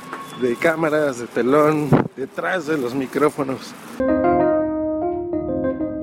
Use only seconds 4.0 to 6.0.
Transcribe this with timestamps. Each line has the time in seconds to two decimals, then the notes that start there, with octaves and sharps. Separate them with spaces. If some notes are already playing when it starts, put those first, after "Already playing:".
Already playing: C4 C5
4.08 D#4 D#5
4.24 F4 F5
4.40 D#4 D#5
5.02 F4 F5
5.33 D#4 D#5
5.49 C4 C5
5.64 C4 C5
5.80 D#4 D#5